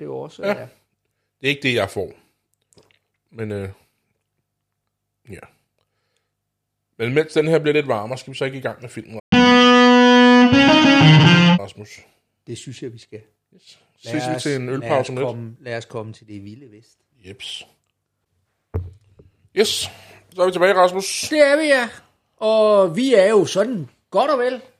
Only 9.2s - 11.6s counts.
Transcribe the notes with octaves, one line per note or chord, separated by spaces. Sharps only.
B3
C#4
D#4
C#4
D#3
D#3
F3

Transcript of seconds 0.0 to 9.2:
det er også Ja. er, Det er ikke det, jeg får. Men, øh, ja. Men mens den her bliver lidt varmere, skal vi så ikke i gang med filmen,